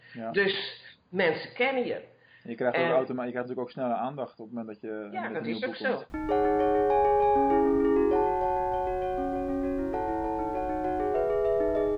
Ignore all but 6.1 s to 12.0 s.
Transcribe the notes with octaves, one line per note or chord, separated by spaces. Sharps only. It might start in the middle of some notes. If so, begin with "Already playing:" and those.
D#4
G#4 C#5 F#5
D#4
G#4 C#5 F#5
G#4
C#5 G#5
G#4
C#5 G#5
C#4
E4 G#4
C#4
E4 G#4
F#4
C#5 F#5 A5
F#4
C#5 F#5 A5
F#4
C#5 F#5
F#4
C#5 F#5
C#4
F#4 C#5
C#4
F#4 C#5
E4
A4 C#5 F#5 A5
E4
A4 C#5 F#5 A5
D#4
F#4 C#5 F#5
D#4
F#4 C#5 F#5
G#4
B4 E5
G#4
B4 E5
D#4
G#4 D#5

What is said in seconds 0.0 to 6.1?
Ja. Dus mensen kennen je. Je krijgt, ook je krijgt natuurlijk ook snelle aandacht op het moment dat je. Ja, dat is ook zo.